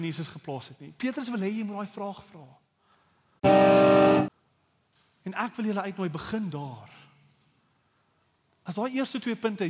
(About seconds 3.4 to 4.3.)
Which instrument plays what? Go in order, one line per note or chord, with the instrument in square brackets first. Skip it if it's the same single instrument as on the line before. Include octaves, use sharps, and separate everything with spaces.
[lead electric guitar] C3 D#4 [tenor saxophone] G3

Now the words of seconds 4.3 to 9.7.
En ek wil julle uitnooi begin daar. As daai eerste twee punte